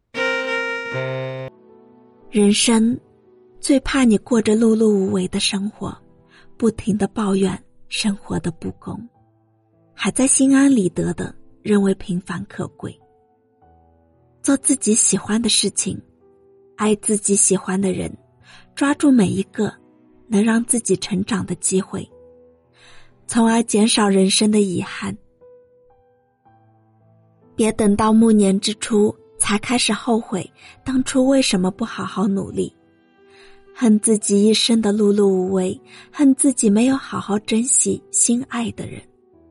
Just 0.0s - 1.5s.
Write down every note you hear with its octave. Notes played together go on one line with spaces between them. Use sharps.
C4 A#4
A#4
C3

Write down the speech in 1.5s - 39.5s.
人生。最怕你过着碌碌无为的生活，不停的抱怨生活的不公，还在心安理得的认为平凡可贵。做自己喜欢的事情，爱自己喜欢的人，抓住每一个能让自己成长的机会，从而减少人生的遗憾。别等到暮年之初才开始后悔当初为什么不好好努力，恨自己一生的碌碌无为，恨自己没有好好珍惜心爱的人，